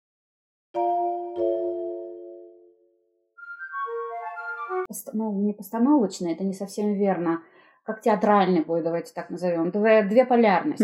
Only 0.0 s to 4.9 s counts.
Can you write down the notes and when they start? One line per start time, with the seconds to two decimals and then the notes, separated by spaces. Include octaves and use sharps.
0.74 F4 D5 F5 A#5
1.36 F4 A4 C#5 E5
3.38 F6
3.57 G6
3.71 C#6
3.87 A#4
4.10 F5
4.22 A5
4.35 F6
4.55 D6
4.67 F#4